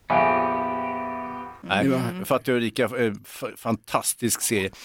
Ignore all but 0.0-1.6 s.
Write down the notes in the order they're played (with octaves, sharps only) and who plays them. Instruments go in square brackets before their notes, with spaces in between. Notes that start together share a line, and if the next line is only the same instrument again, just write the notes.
[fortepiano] A#1 F2 [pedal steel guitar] B3 G4 [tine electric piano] E5 B5 [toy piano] G#5